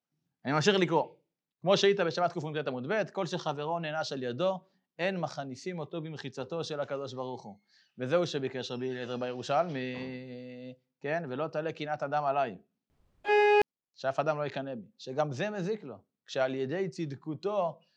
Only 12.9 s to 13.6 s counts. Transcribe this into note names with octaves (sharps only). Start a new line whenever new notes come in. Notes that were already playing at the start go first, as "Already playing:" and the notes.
G#4